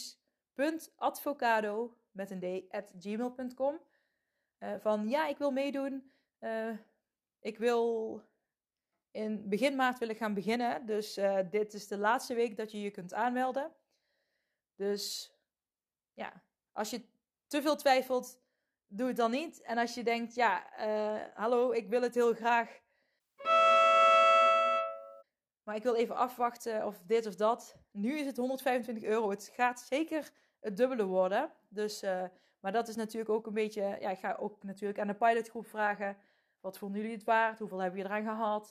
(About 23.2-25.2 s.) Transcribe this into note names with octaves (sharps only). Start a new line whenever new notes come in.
C#5 E5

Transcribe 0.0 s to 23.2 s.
voedings.advocado met een d at gmail.com. van ja, ik wil meedoen. ik wil in begin maart wil ik gaan beginnen. Dus uh, dit is de laatste week dat je je kunt aanmelden. Dus ja, als je te veel twijfelt, doe het dan niet. En als je denkt, ja, hallo, ik wil het heel graag,